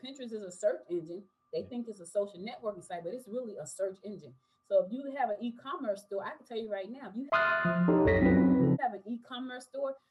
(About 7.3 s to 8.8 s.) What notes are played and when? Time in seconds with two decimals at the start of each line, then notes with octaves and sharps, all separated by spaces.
7.32 E5 C6 D#6 F6 F#6 A6
7.65 F3
7.88 D#4 G4 A4 C#5
8.05 B1 F2 C#5 A#6 B6
8.21 F#3 C4 C#4 D#4 F4 B4
8.60 C#3 F3 C4 A4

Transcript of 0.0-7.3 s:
Pinterest is a search engine They think it's a social networking site, but it's really a search engine. So if you have an e-commerce store, I can tell you right now, if you